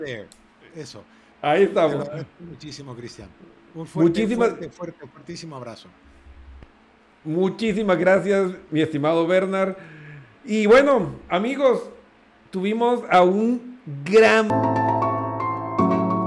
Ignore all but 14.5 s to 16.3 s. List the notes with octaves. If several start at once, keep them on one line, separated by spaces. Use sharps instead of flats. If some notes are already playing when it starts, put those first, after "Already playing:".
Already playing: A1 A2 A3 C4 A5
A#5
A5
A#5
C#6
C6
A1 A2 F#3 A3 C#6
C#6
C#6